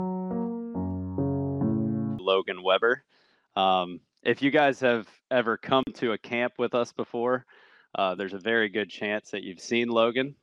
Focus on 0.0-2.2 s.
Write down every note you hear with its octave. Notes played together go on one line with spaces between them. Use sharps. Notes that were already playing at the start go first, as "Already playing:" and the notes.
Already playing: F#3
A#3
F#2
C#3
A2